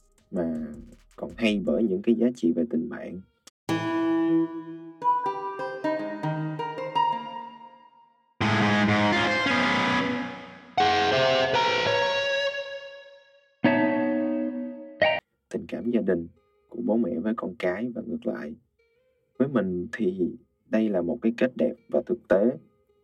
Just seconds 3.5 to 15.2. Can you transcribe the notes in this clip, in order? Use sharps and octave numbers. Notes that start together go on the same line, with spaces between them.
E3
B4
G4
C5
D#4
G#3
D#3
A#4
C5
A#5
A#3
A2 G#3
G#2 G#3
G#2
C#4 F4
C5
B3 C#4
G#4 F#5
C5 E5
B4 A#5
C#5
B3 D#4 C#5 E5 A5
D#5 E5 F#5 G5 A#5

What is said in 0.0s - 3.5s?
mà còn hay bởi những cái giá trị về tình bạn,